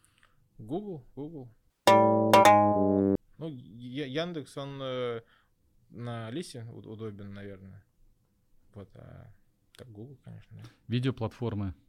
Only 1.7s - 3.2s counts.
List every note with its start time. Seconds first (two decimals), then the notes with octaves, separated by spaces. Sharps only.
1.87 A2 G3
2.33 G3
2.45 G#2 G#3
2.75 G2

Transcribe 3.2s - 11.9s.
Ну, Яндекс, он э, на Алисе уд- удобен, наверное. Вот, а так Google, конечно, да. Видеоплатформы.